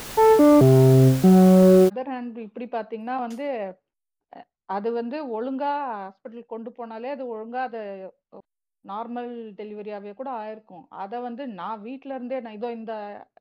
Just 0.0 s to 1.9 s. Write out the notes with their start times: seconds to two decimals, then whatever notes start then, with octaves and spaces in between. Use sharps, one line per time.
0.17 A4
0.39 D4
0.61 C3
1.23 F#3